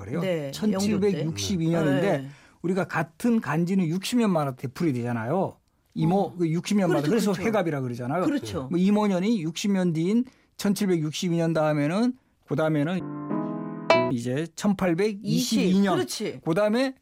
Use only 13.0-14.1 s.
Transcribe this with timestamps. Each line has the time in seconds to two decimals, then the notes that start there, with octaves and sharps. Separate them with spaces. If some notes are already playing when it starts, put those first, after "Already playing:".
Already playing: D3 G3 C4 F4
13.30 E3 G#3 B3 D#4
13.90 B2 F#3 B3 E4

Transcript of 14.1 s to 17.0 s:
이제 1822년 그렇지. 그다음에